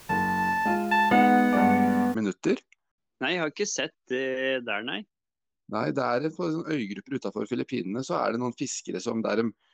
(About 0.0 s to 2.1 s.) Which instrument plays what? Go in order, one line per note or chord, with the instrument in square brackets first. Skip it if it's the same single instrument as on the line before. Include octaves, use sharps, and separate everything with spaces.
[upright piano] F#1 [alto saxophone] A5
[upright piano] G#3 F4
[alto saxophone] A5
[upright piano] G#3 D#4 [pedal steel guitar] B3 [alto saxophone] F#5
[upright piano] G2 G#3 D5